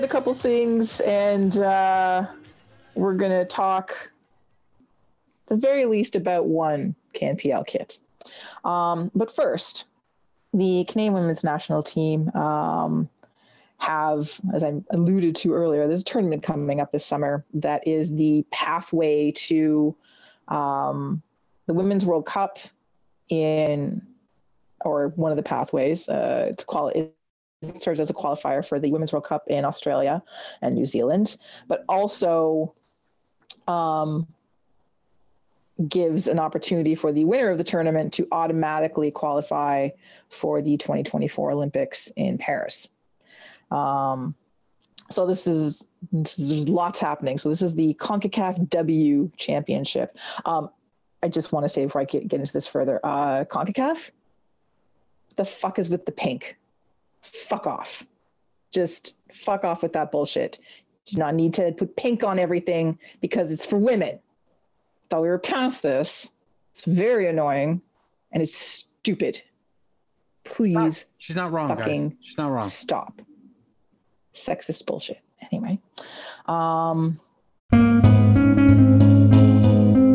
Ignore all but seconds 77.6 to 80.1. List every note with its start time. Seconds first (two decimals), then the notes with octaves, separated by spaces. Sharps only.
77.72 G#2 A#3
78.03 G#2 B3
78.36 G#2 C#4
78.57 C#4
78.68 G#2
78.78 C4
79.00 G#2 C#4
79.31 G#2 C4
79.63 G#2 B3
79.95 C4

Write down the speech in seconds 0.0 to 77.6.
a couple things and uh we're to talk the very least about one CanPL kit. Um, but first, the Canadian women's national team um, have, as I alluded to earlier, there's a tournament coming up this summer that is the pathway to um, the Women's World Cup in, or one of the pathways. Uh, quali- it serves as a qualifier for the Women's World Cup in Australia and New Zealand, but also um, gives an opportunity for the winner of the tournament to automatically qualify for the 2024 Olympics in Paris. Um, so this is, this is there's lots happening. So this is the CONCACAF W Championship. Um, I just want to say before I get, get into this further, uh, CONCACAF, the fuck is with the pink? Fuck off. Just fuck off with that bullshit. Do not need to put pink on everything because it's for women. Thought we were past this. It's very annoying and it's stupid. Please She's not wrong, fucking guys. She's not wrong. Stop. Sexist bullshit. Anyway. Um,